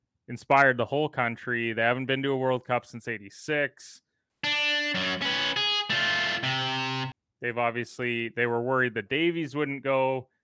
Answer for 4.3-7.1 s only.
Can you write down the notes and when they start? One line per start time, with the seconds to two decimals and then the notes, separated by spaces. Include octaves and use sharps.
4.44 D4
4.95 F#2 F#3
5.22 C#4 B4
5.56 G#4
5.90 A3 F4
6.43 C3